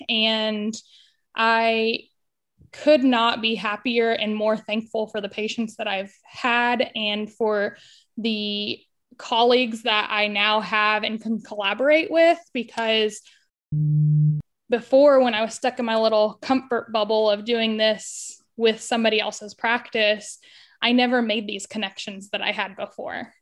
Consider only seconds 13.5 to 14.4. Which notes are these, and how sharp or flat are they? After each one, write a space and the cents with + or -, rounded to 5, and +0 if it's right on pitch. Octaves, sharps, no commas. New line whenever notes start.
D3 +45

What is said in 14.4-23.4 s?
before when I was stuck in my little comfort bubble of doing this with somebody else's practice, I never made these connections that I had before.